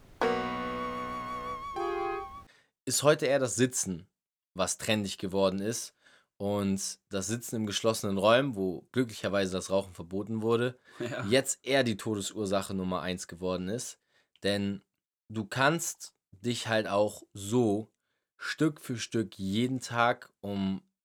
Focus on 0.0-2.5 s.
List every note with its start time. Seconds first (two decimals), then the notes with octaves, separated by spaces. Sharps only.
0.21 B1 F#3 A#3 B3 B4 C#6
1.76 F4 G4 G#4 G5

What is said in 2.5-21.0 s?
ist heute eher das Sitzen, was trendig geworden ist. Und das Sitzen im geschlossenen Räumen, wo glücklicherweise das Rauchen verboten wurde, Ja. jetzt eher die Todesursache Nummer eins geworden ist. Denn du kannst dich halt auch so Stück für Stück jeden Tag um